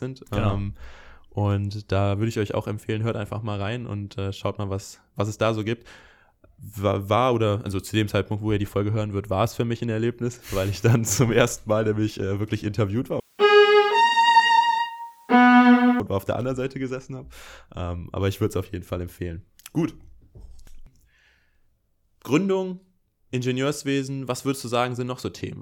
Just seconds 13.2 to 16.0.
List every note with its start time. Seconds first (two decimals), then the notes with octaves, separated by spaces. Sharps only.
13.40 G#4
13.94 A#5
15.32 B3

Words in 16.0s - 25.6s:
und auf der anderen Seite gesessen habe. Ähm, aber ich würde es auf jeden Fall empfehlen. Gut. Gründung, Ingenieurswesen, was würdest du sagen, sind noch so Themen?